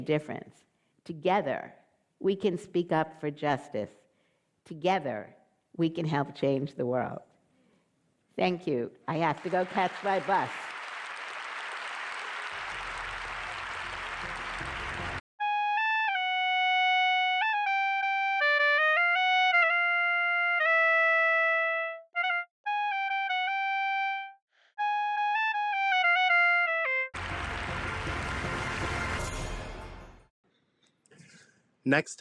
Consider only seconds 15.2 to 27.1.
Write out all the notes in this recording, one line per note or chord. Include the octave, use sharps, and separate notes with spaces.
G#5
A5
G5
F#5
A5
G#5
G5
G5
D5
D5
D#5
F5
F#5
F5
E5
F5
D#5
E5
F5
F#5
F5
G#5
G5
G5
F#5
G5
G#5
G#5
A5
G#5
G5
F#5
F5
F#5
F5
E5
C5